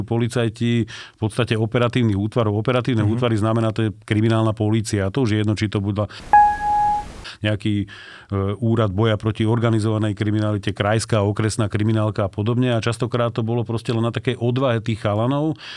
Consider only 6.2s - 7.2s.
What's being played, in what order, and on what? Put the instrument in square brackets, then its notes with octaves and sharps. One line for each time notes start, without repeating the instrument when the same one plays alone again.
[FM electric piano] G#5